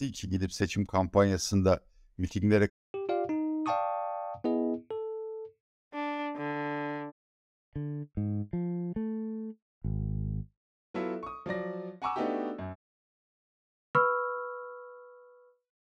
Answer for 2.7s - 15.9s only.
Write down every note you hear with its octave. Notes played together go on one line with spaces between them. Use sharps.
G4
F4 G4 D5 F5
D#4
D5 F5 G5 A5 C#6 D#6
B3 E4 G#4 D#5
A4
D4
D3
D3
G#2
F3
A3
G#1
F#3 B3 E4 F4 A4 E5
C#6 D#6
F3 F#3 D5 A#6
F#5 G#5 A#5 C#6 D6 E6
A3 B3 D4 D#4 F#4 G4
F#2
B4 B5 C#6 E6 F6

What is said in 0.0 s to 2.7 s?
değil ki gidip seçim kampanyasında mitinglere